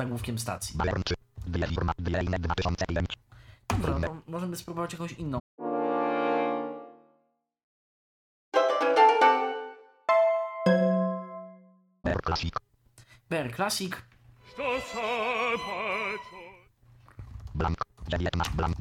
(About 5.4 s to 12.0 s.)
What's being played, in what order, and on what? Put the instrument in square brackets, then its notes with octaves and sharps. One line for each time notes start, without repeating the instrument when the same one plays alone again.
[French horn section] D#3 A#3 C#4 D4 F4 A4
[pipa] G4 G#4 C5 E5
G#3 D5
E3 C#4
A4 F5 G5 A5
A#4
C4 G4 A4 F#5
[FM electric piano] E5 C6 [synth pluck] A5
[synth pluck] F#3 C5 G#6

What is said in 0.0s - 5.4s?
nagłówkiem stacji. Balern 3. Dwie firma, dwie inne 2005. Dobra, to możemy spróbować jakąś inną.